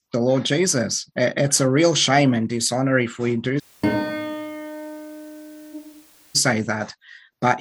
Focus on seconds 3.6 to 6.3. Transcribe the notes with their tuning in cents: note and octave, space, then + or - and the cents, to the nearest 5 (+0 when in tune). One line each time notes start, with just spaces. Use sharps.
D#4 -35